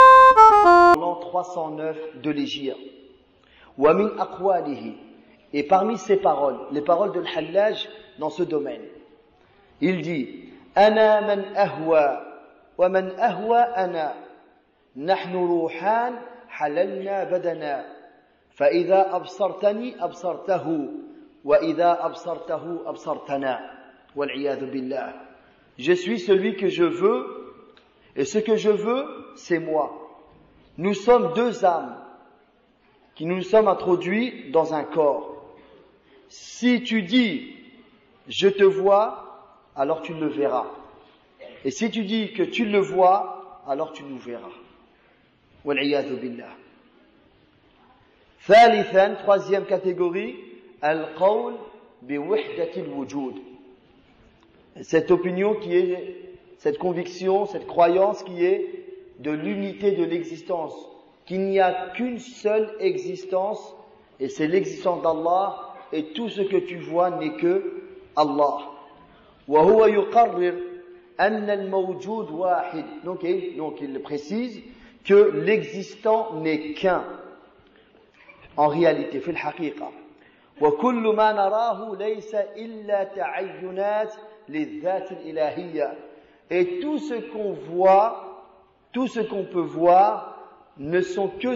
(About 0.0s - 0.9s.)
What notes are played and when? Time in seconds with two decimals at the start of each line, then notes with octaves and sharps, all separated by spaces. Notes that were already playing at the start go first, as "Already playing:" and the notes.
Already playing: C5
0.36 A4
0.51 G#4
0.64 F4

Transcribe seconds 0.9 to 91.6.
l'an 309 de l'Égypte. Et parmi ses paroles, les paroles de l'Hallaj dans ce domaine, il dit أنا من أهوى ومن أهوى أنا نحن روحان حللنا بدنا فإذا أبصرتني أبصرته وإذا أبصرته أبصرتنا والعياذ بالله Je suis celui que je veux et ce que je veux, c'est moi. Nous sommes deux âmes qui nous sommes introduits dans un corps. Si tu dis je te vois, alors tu le verras. Et si tu dis que tu le vois, alors tu nous verras. billah. ثالثا troisième catégorie al-qawl bi wujud Cette opinion qui est, cette conviction, cette croyance qui est de l'unité de l'existence, qu'il n'y a qu'une seule existence, et c'est l'existence d'Allah, et tout ce que tu vois n'est que Allah. وهو يقرر أن الموجود واحد donc, donc il précise que l'existant n'est qu'un en réalité في الحقيقة وكل ما نراه ليس إلا تعينات للذات الإلهية et tout ce qu'on voit tout ce qu'on peut voir ne sont que